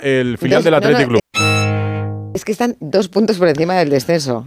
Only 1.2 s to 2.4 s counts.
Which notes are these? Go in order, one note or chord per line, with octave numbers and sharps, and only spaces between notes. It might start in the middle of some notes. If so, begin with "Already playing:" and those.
G#2 D#3 E6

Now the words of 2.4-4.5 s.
Es que están dos puntos por encima del descenso.